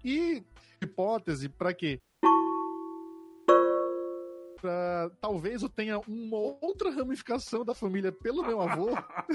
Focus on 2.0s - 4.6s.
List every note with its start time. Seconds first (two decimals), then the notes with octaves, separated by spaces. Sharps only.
2.23 E4 F#4 A5 C#6
3.48 F4 A#4 C5 D5 C#6 E6